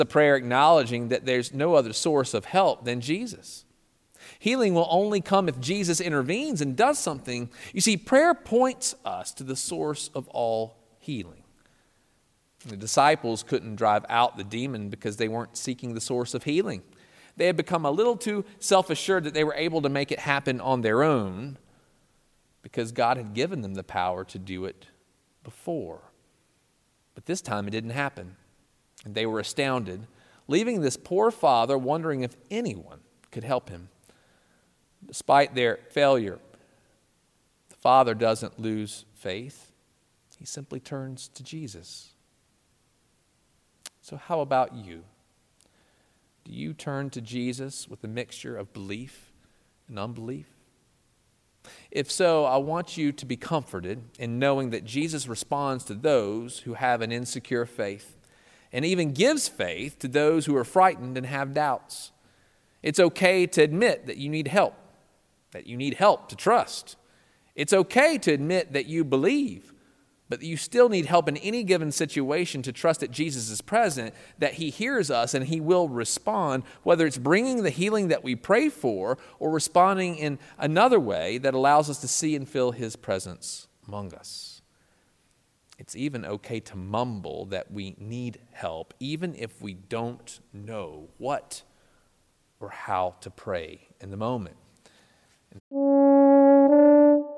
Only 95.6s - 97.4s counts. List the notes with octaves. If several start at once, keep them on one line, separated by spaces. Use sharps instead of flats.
C#4
D4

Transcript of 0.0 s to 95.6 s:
a prayer acknowledging that there's no other source of help than Jesus. Healing will only come if Jesus intervenes and does something. You see, prayer points us to the source of all healing. The disciples couldn't drive out the demon because they weren't seeking the source of healing. They had become a little too self assured that they were able to make it happen on their own because God had given them the power to do it before. But this time it didn't happen. And they were astounded, leaving this poor father wondering if anyone could help him. Despite their failure, the father doesn't lose faith, he simply turns to Jesus. So, how about you? Do you turn to Jesus with a mixture of belief and unbelief? If so, I want you to be comforted in knowing that Jesus responds to those who have an insecure faith and even gives faith to those who are frightened and have doubts. It's okay to admit that you need help, that you need help to trust. It's okay to admit that you believe, but you still need help in any given situation to trust that Jesus is present, that He hears us and He will respond, whether it's bringing the healing that we pray for or responding in another way that allows us to see and feel His presence among us. It's even okay to mumble that we need help, even if we don't know what or how to pray in the moment. In